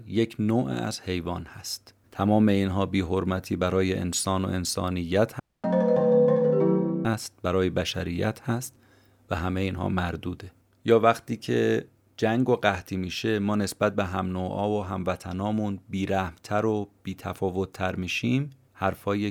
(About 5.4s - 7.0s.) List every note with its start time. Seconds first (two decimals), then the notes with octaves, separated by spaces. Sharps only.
5.64 F#3 A3 C4 D#5
5.72 C5
5.81 B4
5.88 D#5
5.96 D#3 A3 C4 B4
6.12 B4
6.28 D#3 A3 C4 C5
6.37 B4
6.44 A4
6.53 G4
6.60 F#3 A3 C4 E4